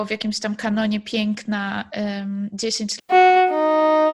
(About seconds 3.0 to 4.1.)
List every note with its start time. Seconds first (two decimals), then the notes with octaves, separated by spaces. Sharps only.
3.11 F#4
3.50 D#4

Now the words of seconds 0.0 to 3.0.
w jakimś tam kanonie piękna um, 10